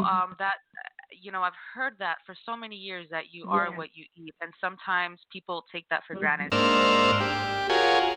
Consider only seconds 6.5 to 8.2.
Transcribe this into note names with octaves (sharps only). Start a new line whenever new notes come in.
G#2 A#3 D4 C5 E6 F6
G4
F4 F#4 G#4 A#4 C#5 G#5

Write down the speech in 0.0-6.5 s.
um that you know, I've heard that for so many years that you are what you eat, and sometimes people take that for granted.